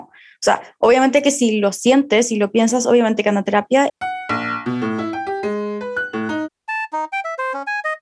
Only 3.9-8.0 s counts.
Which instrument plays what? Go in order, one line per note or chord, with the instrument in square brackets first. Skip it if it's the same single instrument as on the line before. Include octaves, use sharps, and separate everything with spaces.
[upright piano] F#5
A#1
B2
A2
E4
G5
G4
G#3
B4
F#6
A2
D#4
[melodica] A5
D#4
G5
E5
C5
C#4
G#5
D#5